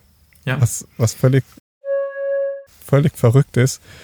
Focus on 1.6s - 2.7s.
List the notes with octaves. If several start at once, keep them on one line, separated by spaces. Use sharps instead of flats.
C#5